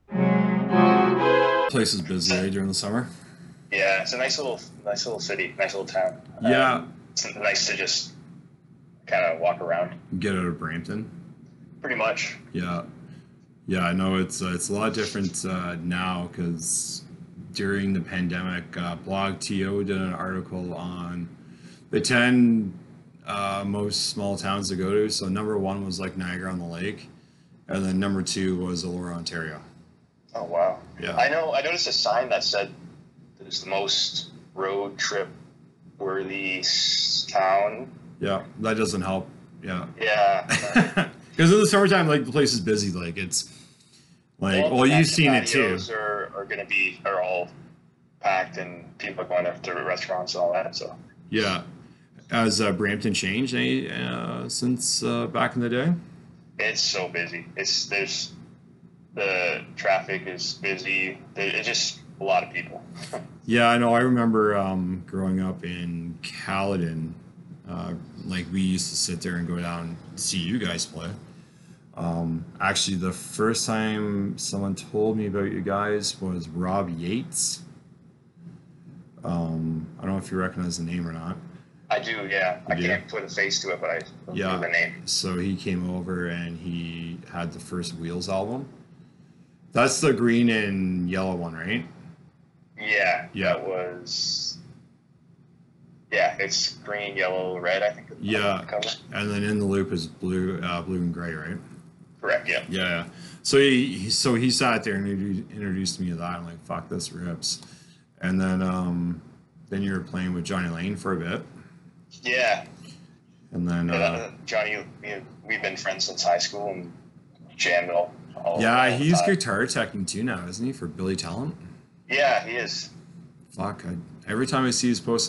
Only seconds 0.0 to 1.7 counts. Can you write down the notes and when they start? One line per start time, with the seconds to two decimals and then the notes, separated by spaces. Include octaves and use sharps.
0.13 C3 F#3 G#3
0.70 C3 F3 F#3 G#3 F#4
1.18 E4 G#4 B4 C5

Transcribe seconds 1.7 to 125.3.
place is busy right, during the summer. Yeah, it's a nice little nice little city, nice little town. Yeah. Um, it's nice to just kind of walk around. Get out of Brampton. Pretty much. Yeah, yeah. I know it's uh, it's a lot different uh, now because during the pandemic, uh, blogTO did an article on the ten uh, most small towns to go to. So number one was like Niagara on the Lake, and then number two was Elora, Ontario. Oh wow. Yeah. I know. I noticed a sign that said that it's the most road trip worthy town. Yeah, that doesn't help. Yeah, Yeah. because in the summertime, like the place is busy. Like it's like well, the you've seen it too. Are, are going to be are all packed and people are going to restaurants and all that. So Yeah. Has uh, Brampton changed any uh, since uh, back in the day? it's so busy. It's there's the traffic is busy. It's just a lot of people. Yeah, I know. I remember um, growing up in Caledon. Uh, like we used to sit there and go down and see you guys play. Um, actually, the first time someone told me about you guys was Rob Yates. Um, I don't know if you recognize the name or not. I do, yeah. I do? can't put a face to it, but I Yeah. know the name. So he came over and he had the first Wheels album. That's the green and yellow one, right? Yeah, Yeah. That was. Yeah, it's green, yellow, red. I think. Yeah. Cover. And then in the loop is blue, uh, blue and gray, right? Correct. Yeah. Yeah. yeah. So he, he so he sat there and he introduced me to that. I'm like, fuck, this rips. And then um, then you were playing with Johnny Lane for a bit, Yeah. and then Yeah, uh, Johnny, we, we've been friends since high school and jammed all. all yeah, he's guitar teching too now, isn't he? For Billy Talent. Yeah, he is. Fuck, I, every time I see his posts